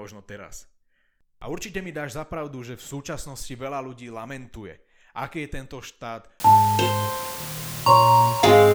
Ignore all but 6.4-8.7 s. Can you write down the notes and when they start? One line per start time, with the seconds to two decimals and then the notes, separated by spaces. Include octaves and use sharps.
6.44 G#2 A5
6.79 C5
7.38 D#1
7.86 A#2 C#5 A#5 C6 C#6
8.43 G#2 G#3 C4 F5